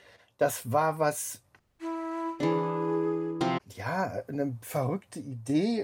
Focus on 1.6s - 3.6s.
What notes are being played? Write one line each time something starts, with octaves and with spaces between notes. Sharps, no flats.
E4
E3 D4 G#4
C3 F3 C4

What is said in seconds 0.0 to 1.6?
das war was,